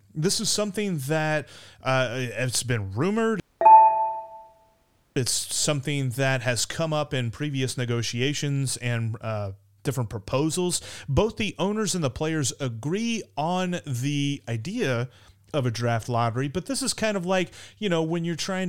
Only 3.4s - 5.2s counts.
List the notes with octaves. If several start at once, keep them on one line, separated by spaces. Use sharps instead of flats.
E5 A5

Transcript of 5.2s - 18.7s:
It's something that has come up in previous negotiations and uh, different proposals. Both the owners and the players agree on the idea of a draft lottery but this is kind of like you know when you're trying